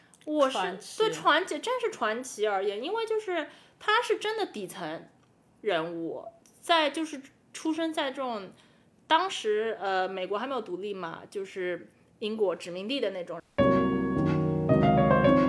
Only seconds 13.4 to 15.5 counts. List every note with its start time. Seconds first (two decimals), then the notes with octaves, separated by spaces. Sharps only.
13.58 C2 C3 F#3 A#3 C#5
14.15 F#2 D#3 A#3 C#4 F#4
14.69 C#2 C3 D#3 F#3 C#4 D#5
14.83 F5
14.98 C#5
15.11 C5
15.24 F3 C4 D#4 C#5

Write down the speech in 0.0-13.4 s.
我是对传奇，真是传奇而言，因为就是他是真的底层人物，在就是出生在这种。当时呃，美国还没有独立嘛，就是英国殖民地的那种。